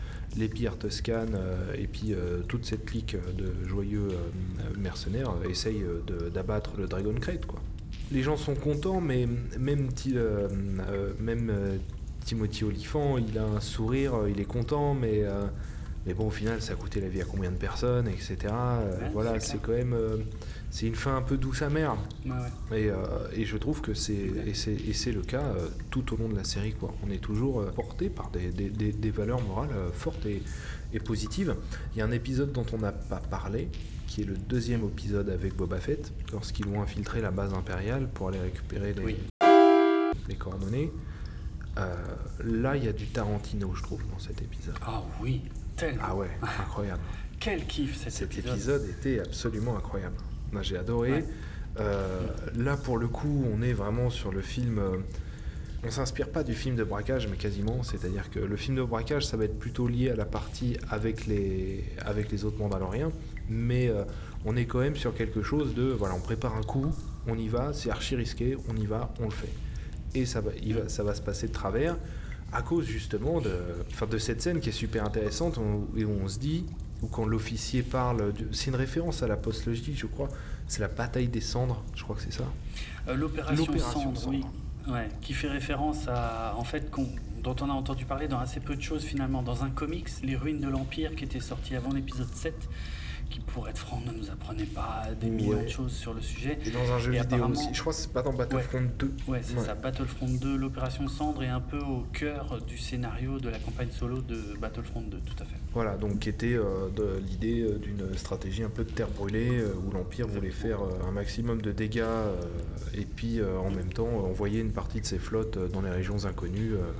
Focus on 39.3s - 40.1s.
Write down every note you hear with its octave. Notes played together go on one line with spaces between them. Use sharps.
E4 G4 F5